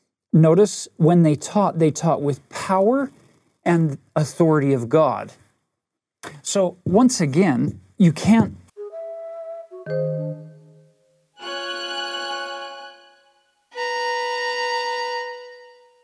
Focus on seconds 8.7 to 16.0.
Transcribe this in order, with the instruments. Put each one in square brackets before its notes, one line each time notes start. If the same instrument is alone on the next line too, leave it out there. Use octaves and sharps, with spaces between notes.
[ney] G#4
E5
F#4
[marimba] D#3 C5 [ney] G#4
[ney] D4
[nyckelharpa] F4 C#5 [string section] G#5 F#6
[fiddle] B4 A#5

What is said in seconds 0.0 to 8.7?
Notice when they taught, they taught with power and authority of God. So, once again, you can't